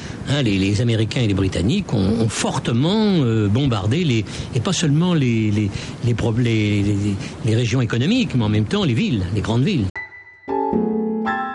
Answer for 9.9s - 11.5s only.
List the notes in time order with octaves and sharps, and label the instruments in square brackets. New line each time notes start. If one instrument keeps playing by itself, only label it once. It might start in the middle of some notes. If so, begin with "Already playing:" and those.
[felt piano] B6
C#4 G4 A4 G#5 A5
F#3 A3 B3 G#4 A4
G5 C6 E6 G#6 A6